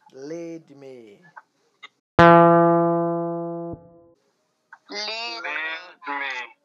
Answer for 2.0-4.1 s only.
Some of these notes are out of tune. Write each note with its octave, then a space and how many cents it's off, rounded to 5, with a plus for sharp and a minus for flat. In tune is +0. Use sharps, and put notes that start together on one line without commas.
E3 +45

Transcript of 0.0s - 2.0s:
Lead me.